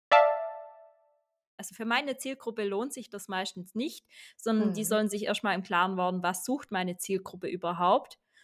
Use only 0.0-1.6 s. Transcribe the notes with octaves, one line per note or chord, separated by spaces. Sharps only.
D5 E5 F5 A5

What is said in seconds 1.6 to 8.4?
Also für meine Zielgruppe lohnt sich das meistens nicht, sondern mhm. die sollen sich erstmal im Klaren werden, was sucht meine Zielgruppe überhaupt